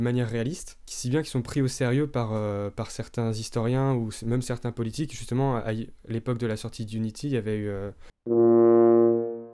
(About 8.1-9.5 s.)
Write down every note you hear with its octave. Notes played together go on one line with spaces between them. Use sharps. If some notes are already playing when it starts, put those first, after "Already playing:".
A#2